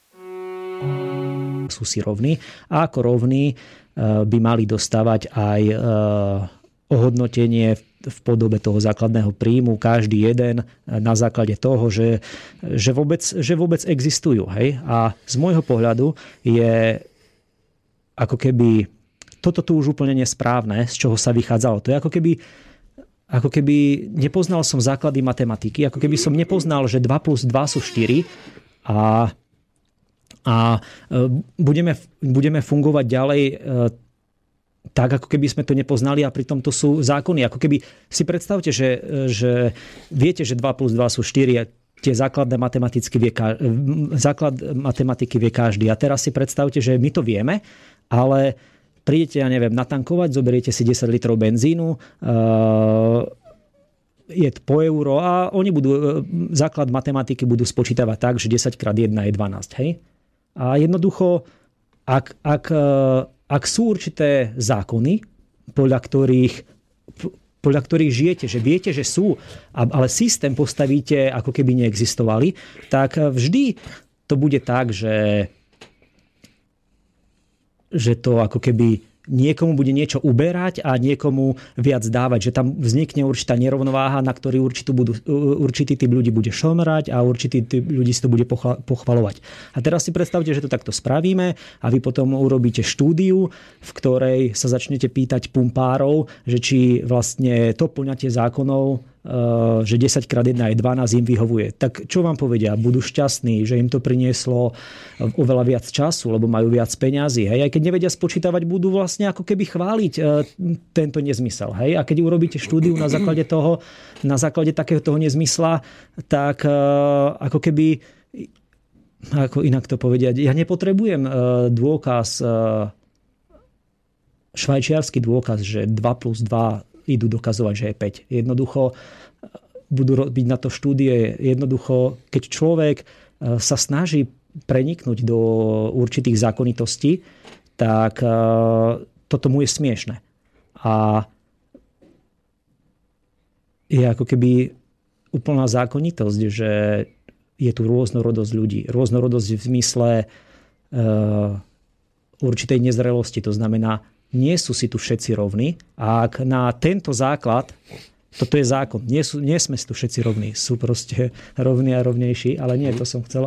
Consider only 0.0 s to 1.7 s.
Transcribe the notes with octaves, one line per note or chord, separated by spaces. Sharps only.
F#3
C#3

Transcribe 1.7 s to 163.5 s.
sú si rovní a ako rovní uh, by mali dostávať aj ohodnotenie v podobe toho základného príjmu, každý jeden na základe toho, že, že, vôbec, že vôbec existujú. Hej? A z môjho pohľadu je ako keby toto tu už úplne nesprávne, z čoho sa vychádzalo. To je ako keby ako keby nepoznal som základy matematiky, ako keby som nepoznal, že 2 plus 2 sú 4 a, a e, budeme, budeme fungovať ďalej e, tak, ako keby sme to nepoznali a pritom to sú zákony. Ako keby si predstavte, že, že viete, že 2 plus 2 sú 4 tie základné matematiky vie, základ matematiky vie každý. A teraz si predstavte, že my to vieme, ale prídete, ja neviem, natankovať, zoberiete si 10 litrov benzínu, je po euro a oni budú, základ matematiky budú spočítavať tak, že 10 krát 1 je 12. Hej? A jednoducho, ak, ak, ak sú určité zákony, podľa ktorých podľa ktorých žijete, že viete, že sú, ale systém postavíte, ako keby neexistovali, tak vždy to bude tak, že, že to ako keby niekomu bude niečo uberať a niekomu viac dávať. Že tam vznikne určitá nerovnováha, na ktorý určitý, budú, určitý typ ľudí bude šomrať a určitý typ ľudí si to bude pochvalovať. A teraz si predstavte, že to takto spravíme a vy potom urobíte štúdiu, v ktorej sa začnete pýtať pumpárov, že či vlastne to plňatie zákonov že 10 krát 1 je 12 im vyhovuje. Tak čo vám povedia? Budú šťastní, že im to prinieslo eh, oveľa viac času, lebo majú viac peňazí. Hej? Aj keď nevedia spočítavať, budú vlastne ako keby chváliť eh, tento nezmysel. Hej? A keď urobíte štúdiu na základe toho, na základe takého nezmysla, tak ako keby ako inak to povedať, ja nepotrebujem dôkaz švajčiarsky dôkaz, že 2 plus 2 idú dokazovať, že je 5. Jednoducho e, budú robiť na to štúdie. Jednoducho, keď človek e, sa snaží preniknúť do určitých zákonitostí, tak e, toto mu je smiešne. A je ako keby úplná zákonitosť, že je tu rôznorodosť ľudí. Rôznorodosť v zmysle určitej nezrelosti. To znamená, nie sú si tu všetci rovní a ak na tento základ toto je zákon. Nie, sú, nie sme tu všetci rovní. Sú proste rovní a rovnejší, ale nie, to som chcel.